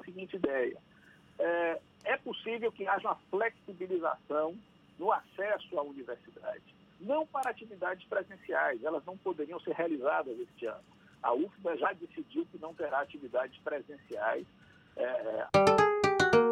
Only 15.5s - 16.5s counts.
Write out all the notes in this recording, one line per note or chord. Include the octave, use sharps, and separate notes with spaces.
G3
A4
G#4
G4
F#4
A#3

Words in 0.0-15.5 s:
seguinte ideia. É, é possível que haja uma flexibilização no acesso à universidade não para atividades presenciais, elas não poderiam ser realizadas este ano. A UFBA já decidiu que não terá atividades presenciais é,